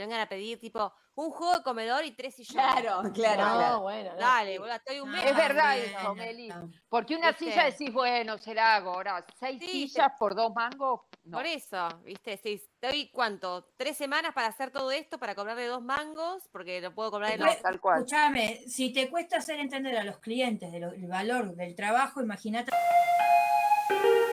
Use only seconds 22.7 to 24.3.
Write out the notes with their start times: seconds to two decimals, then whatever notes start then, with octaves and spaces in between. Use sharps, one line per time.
22.73 F5
22.91 F5
23.21 G#5
23.91 G4
24.04 A#4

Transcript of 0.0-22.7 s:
vengan a pedir tipo un juego de comedor y tres sillones. Claro, claro, no, claro. bueno. no. Dale, boludo, estoy un mes. Es verdad eso, Meli. Porque una ¿Viste? silla decís, bueno, se la hago. Ahora, seis Sí, sillas por dos mangos, no. Por eso, ¿viste? Si te doy cuánto, tres semanas para hacer todo esto, para cobrarle dos mangos, porque lo puedo cobrar en No, los... tal cual. Escúchame, si te cuesta hacer entender a los clientes de lo- el valor del trabajo, imagínate